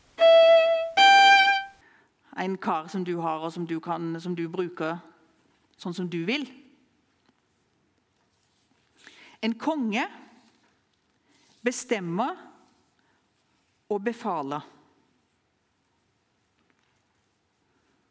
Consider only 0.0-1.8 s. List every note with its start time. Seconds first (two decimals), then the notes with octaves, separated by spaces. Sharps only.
0.20 E5
0.98 G5